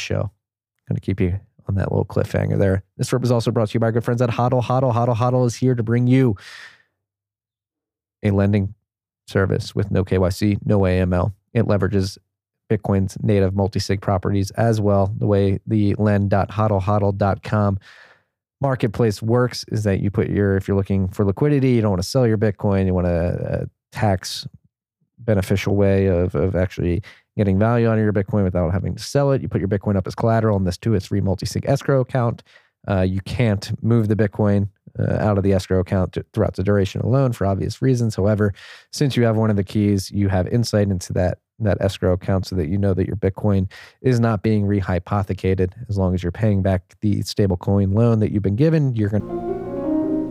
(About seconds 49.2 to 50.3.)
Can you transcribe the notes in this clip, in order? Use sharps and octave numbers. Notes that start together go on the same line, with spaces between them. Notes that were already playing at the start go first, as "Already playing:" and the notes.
Already playing: A#2 F3
F4
F#4
C#4
C#4
D#4
C3 F#3 D#4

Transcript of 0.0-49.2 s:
show. Going to keep you on that little cliffhanger there. This rip is also brought to you by our good friends at Hodl. Hodl, Hodl, Hodl is here to bring you a lending service with no KYC, no AML. It leverages Bitcoin's native multi-sig properties as well. The way the lend.hodlhodl.com marketplace works is that you put your, if you're looking for liquidity, you don't want to sell your Bitcoin, you want to a uh, tax beneficial way of, of actually getting value on your Bitcoin without having to sell it. You put your Bitcoin up as collateral in this two or three multi sig escrow account. Uh, you can't move the Bitcoin uh, out of the escrow account to, throughout the duration of the loan for obvious reasons. However, since you have one of the keys, you have insight into that that escrow account so that you know that your Bitcoin is not being rehypothecated. As long as you're paying back the stablecoin loan that you've been given, you're going